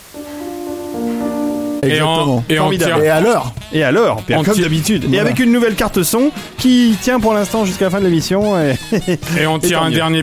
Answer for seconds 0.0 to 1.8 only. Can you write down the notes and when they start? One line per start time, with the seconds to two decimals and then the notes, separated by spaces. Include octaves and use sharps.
0.14 D4
0.40 F4
0.67 D4
0.94 A#3
1.20 D4
1.47 D4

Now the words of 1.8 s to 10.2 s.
Exactement. en, et en tir- Et à l'heure. Et alors, bien En comme d'habitude. Et Voilà. avec une nouvelle carte son qui tient pour l'instant jusqu'à la fin de l'émission. Et... Et on tire un mieux. dernier